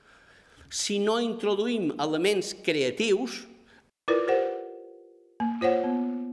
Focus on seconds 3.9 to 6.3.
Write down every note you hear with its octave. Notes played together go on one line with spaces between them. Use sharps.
E4 F4 A#4 B4 D5
G4 A#4 C5 F#5
A#3
F4 C5 C#5 F#5
B3